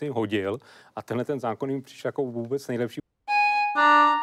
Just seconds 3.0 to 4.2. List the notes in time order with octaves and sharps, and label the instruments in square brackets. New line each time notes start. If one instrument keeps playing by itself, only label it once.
[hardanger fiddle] G#5
[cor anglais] D4 [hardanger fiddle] A#5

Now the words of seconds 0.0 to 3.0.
jim hodil a tenhle ten zákon jim přišel jako vůbec nejlepší,